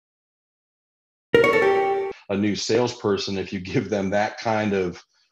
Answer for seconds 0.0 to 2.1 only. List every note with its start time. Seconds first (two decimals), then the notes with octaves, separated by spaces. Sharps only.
1.35 A#4
1.44 C#5
1.53 A4
1.62 G4